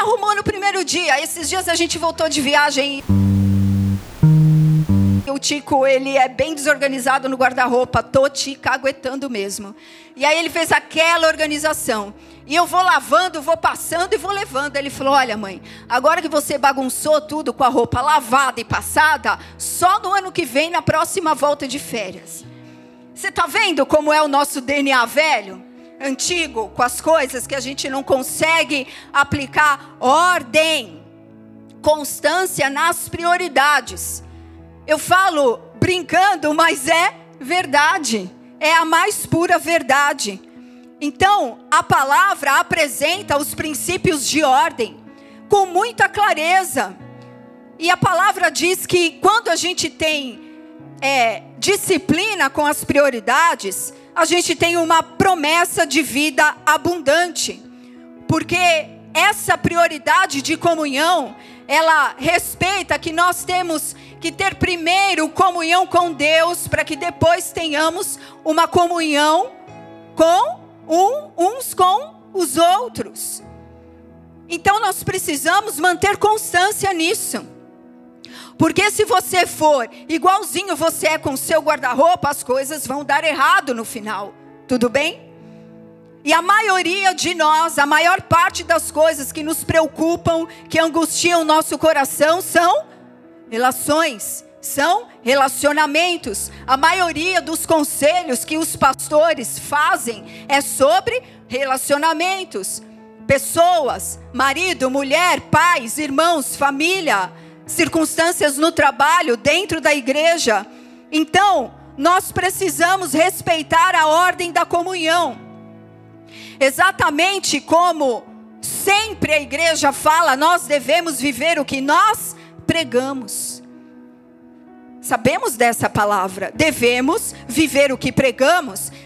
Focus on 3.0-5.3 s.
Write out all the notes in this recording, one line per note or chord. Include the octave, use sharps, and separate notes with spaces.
G2
D#3
G2